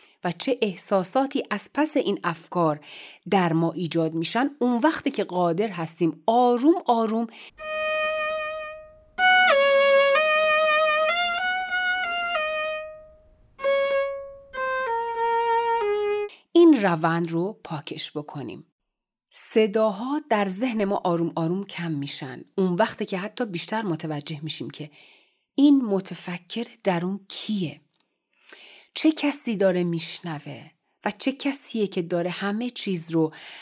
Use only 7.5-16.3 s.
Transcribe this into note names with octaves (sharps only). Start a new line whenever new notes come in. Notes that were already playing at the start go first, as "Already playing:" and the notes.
D#5
F#5
C#5
D#5
F5
F#5
F#5
F5
D#5
C#5
C5
A#4
A#4
G#4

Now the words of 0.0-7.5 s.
و چه احساساتی از پس این افکار در ما ایجاد میشن اون وقتی که قادر هستیم آروم آروم